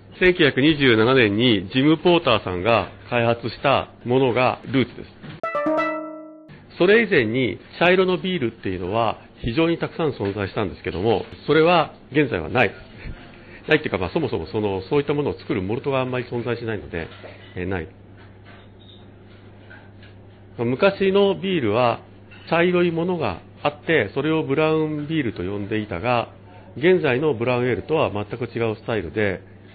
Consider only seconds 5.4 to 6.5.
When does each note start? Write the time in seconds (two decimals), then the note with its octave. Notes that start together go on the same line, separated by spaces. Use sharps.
5.43 E5
5.55 D5
5.66 D#4
5.78 E5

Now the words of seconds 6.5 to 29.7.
それ以前に茶色のビールっていうのは非常にたくさん存在したんですけども、それは現在はない。ないっていうか、まあ、そもそもそのそういったものを作るモルトがあんまり存在しないので、え、ない。昔のビールは茶色いものがあって、それをブラウンビールと呼んでいたが、現在のブラウンエールとは全く違うスタイルで、